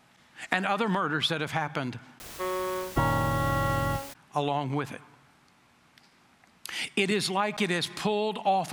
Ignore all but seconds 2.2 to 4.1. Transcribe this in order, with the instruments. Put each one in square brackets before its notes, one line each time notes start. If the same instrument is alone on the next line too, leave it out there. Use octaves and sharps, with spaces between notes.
[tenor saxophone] F#3
[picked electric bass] F#1 A#2 D#3 [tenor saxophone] C#4